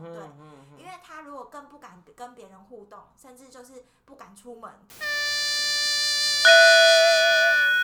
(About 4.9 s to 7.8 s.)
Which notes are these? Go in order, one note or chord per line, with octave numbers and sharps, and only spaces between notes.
D5
E5 F#6 A#6 D#7